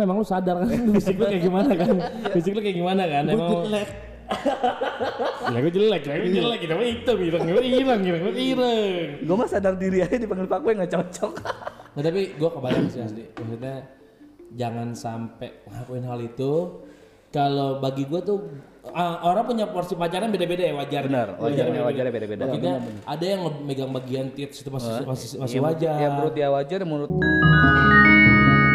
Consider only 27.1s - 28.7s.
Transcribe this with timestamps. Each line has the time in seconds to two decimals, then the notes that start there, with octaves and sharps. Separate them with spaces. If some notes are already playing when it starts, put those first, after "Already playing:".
Already playing: D#2 C#3 F#3
27.21 D#4 G#6
27.42 D#2 D#6
27.53 F#6
27.63 C#3 D#6
27.77 D#6
27.84 G#3
27.91 A#6
28.04 D#4 C#7
28.26 C#2
28.47 C#3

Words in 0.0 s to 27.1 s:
memang lu sadar kan fisik lu kayak gimana kan? Fisik lu kayak gimana kan? Gua Emang jelek. Ya gue jelek, ya gue jelek, kita mah hitam, ireng, gue ireng, ireng, gue ireng. gua mah sadar diri aja dipanggil fuckboy nggak cocok Nah tapi gue kebayang sih asli, maksudnya jangan sampai ngelakuin hal itu. Kalau bagi gue tuh ah, orang punya porsi pacaran beda-beda ya wajar. Benar, wajarnya- wajarnya beda-beda. Maksudnya ada yang megang bagian tits itu masih masih masih Iya, wajar. ya menurut dia wajar menurut